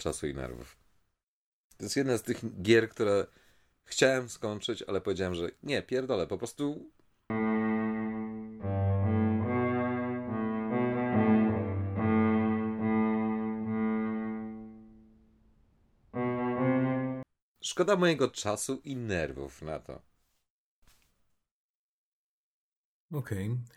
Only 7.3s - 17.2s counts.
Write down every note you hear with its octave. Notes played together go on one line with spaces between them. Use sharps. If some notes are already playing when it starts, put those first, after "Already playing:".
Already playing: A2
G2
A2
B2
A2
B2
A2
G2
A2
A2
A2
B2
C3